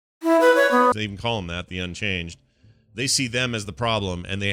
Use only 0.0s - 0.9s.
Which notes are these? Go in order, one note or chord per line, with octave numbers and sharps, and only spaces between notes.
E4
B4
C#5
B3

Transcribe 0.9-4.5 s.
They even call them that, the unchanged. They see them as the problem, and they